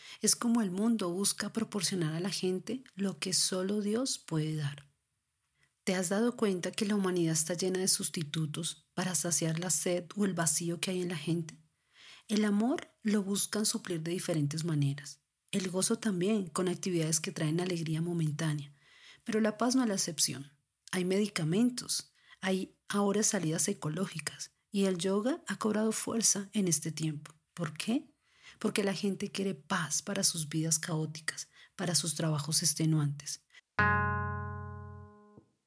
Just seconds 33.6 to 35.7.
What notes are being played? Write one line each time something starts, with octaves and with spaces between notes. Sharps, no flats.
F#2 C3 F#3 G#3